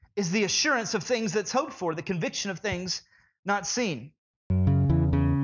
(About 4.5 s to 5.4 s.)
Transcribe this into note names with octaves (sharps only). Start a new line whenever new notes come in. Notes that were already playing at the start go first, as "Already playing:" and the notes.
Already playing: F#2
C#3
E2 E3
C#3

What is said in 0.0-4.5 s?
is the assurance of things that's hoped for, the conviction of things not seen.